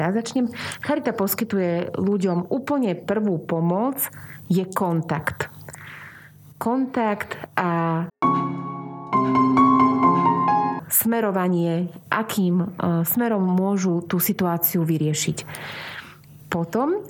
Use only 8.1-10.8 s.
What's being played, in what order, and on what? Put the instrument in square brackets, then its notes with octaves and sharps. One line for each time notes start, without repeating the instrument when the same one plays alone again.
[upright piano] C#3 F3 C#6
C3 G3 C6
C6
C#6
C6
C#3 F3 C6
A#5
G#5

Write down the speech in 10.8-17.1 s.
smerovanie, akým smerom môžu tú situáciu vyriešiť potom